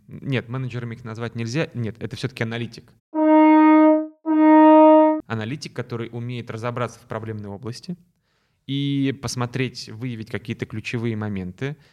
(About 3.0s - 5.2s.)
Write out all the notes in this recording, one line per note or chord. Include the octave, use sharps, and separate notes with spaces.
D#4
D#4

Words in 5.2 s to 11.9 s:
Аналитик, который умеет разобраться в проблемной области и посмотреть, выявить какие-то ключевые моменты,